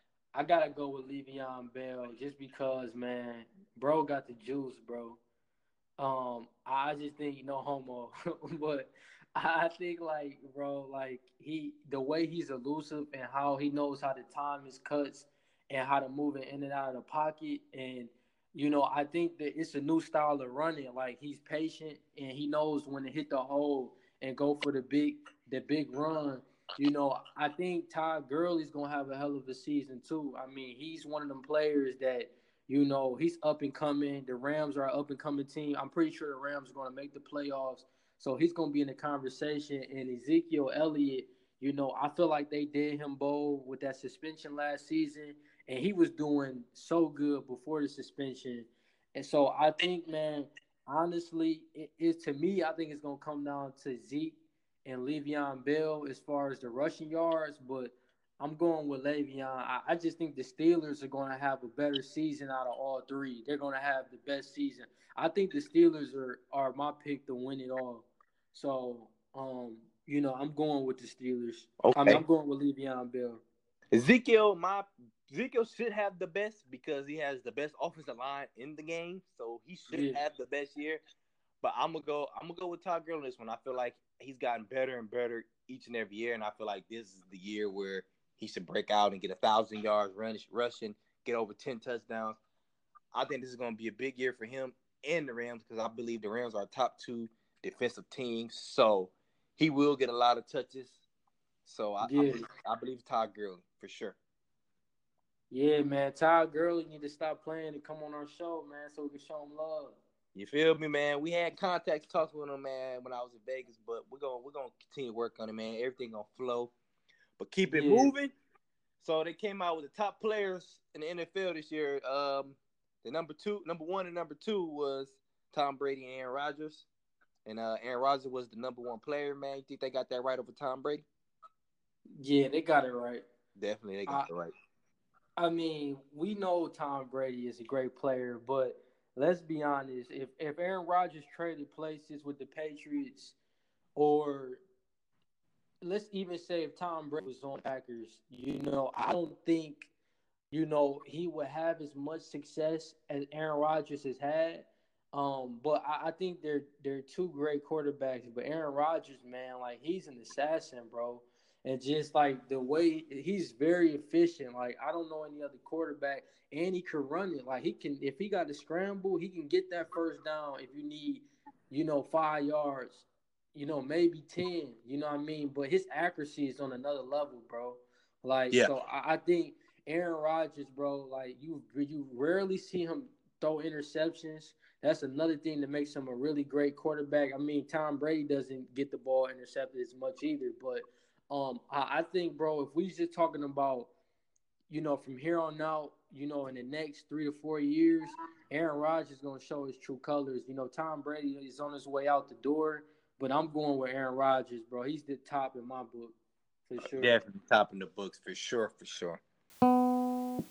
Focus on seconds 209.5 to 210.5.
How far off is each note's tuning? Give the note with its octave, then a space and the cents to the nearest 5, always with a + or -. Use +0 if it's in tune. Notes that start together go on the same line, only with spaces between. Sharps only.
B3 +20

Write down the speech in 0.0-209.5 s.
I gotta go with Le'Veon Bell just because, man, bro got the juice, bro. Um, I just think no homo, but I think like, bro, like he, the way he's elusive and how he knows how to time his cuts and how to move it in and out of the pocket, and you know, I think that it's a new style of running. Like he's patient and he knows when to hit the hole and go for the big, the big run. You know, I think Todd Gurley's gonna have a hell of a season too. I mean, he's one of them players that you know he's up and coming. The Rams are an up and coming team. I'm pretty sure the Rams are gonna make the playoffs, so he's gonna be in the conversation. And Ezekiel Elliott, you know, I feel like they did him bold with that suspension last season, and he was doing so good before the suspension. And so I think, man, honestly, it is to me. I think it's gonna come down to Zeke and Le'Veon Bell as far as the rushing yards, but I'm going with Le'Veon. I, I just think the Steelers are going to have a better season out of all three. They're going to have the best season. I think the Steelers are are my pick to win it all. So, um, you know, I'm going with the Steelers. I mean, Okay. I'm going with Le'Veon Bell. Ezekiel, my Ezekiel should have the best because he has the best offensive line in the game, so he should Yeah. have the best year. But I'm gonna go. I'm gonna go with Todd Gurley on this one. I feel like he's gotten better and better each and every year, and I feel like this is the year where he should break out and get a thousand yards run, rushing, get over ten touchdowns. I think this is gonna be a big year for him and the Rams because I believe the Rams are top two defensive team, So he will get a lot of touches. So I, I, believe, I believe Todd Gurley for sure. Yeah, man. Todd Gurley need to stop playing and come on our show, man, so we can show him love. You feel me, man? We had contact talks with him, man, when I was in Vegas, but we're gonna we're gonna continue to work on it, man. Everything gonna flow, but keep it Yeah. moving. So they came out with the top players in the NFL this year. Um, the number two, number one, and number two was Tom Brady and Aaron Rodgers, and uh, Aaron Rodgers was the number one player. Man, you think they got that right over Tom Brady? Yeah, they got it right. Definitely, they got I- it right. I mean, we know Tom Brady is a great player, but let's be honest. If if Aaron Rodgers traded places with the Patriots, or let's even say if Tom Brady was on Packers, you know, I don't think, you know, he would have as much success as Aaron Rodgers has had. Um, but I, I think they're they're two great quarterbacks. But Aaron Rodgers, man, like he's an assassin, bro. And just like the way he's very efficient. Like I don't know any other quarterback, and he can run it. Like he can, if he got to scramble, he can get that first down. If you need, you know, five yards, you know, maybe ten. You know what I mean? But his accuracy is on another level, bro. Like, Yeah. so I, I think Aaron Rodgers, bro, like you you rarely see him throw interceptions. That's another thing that makes him a really great quarterback. I mean, Tom Brady doesn't get the ball intercepted as much either, but um, I, I think, bro, if we just talking about, you know, from here on out, you know, in the next three to four years, Aaron Rodgers is gonna show his true colors. You know, Tom Brady is on his way out the door, but I'm going with Aaron Rodgers, bro. He's the top in my book for sure. Definitely top in the books for sure, for sure.